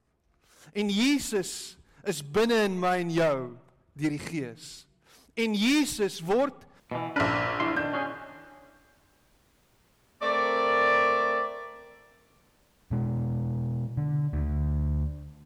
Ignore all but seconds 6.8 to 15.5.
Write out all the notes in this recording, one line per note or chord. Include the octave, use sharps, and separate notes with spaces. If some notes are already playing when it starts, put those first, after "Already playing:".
B2 E3
A#1 D4 A#4 B4
E2 E4 C6
D#3 D4 G6
C#4 F#4 G#4
A3 C4 A#4 D5
B2 G#3
D3
D2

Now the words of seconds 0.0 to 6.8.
En Jesus is binne in my en jou deur die Gees. En Jesus word